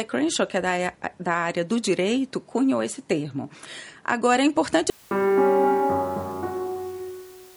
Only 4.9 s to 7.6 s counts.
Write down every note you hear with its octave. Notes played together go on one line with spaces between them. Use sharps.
G3
C#4
C#4
F#2
F#2
F#4